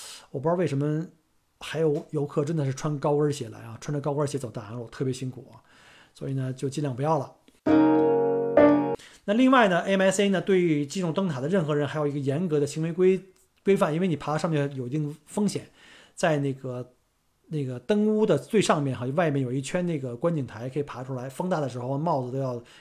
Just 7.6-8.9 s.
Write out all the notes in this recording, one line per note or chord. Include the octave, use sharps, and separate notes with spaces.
C#3 F#3 A#3 C#4 D#4
C#3 F#3 A#3 C#4 D4